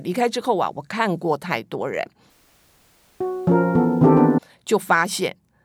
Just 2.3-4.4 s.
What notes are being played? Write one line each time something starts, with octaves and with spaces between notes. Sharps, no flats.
F#4
F3 C#4 A#4
E3 B3 A4
D#3 E3 C4 D4 G4 A4
A#3 B3 D4 B4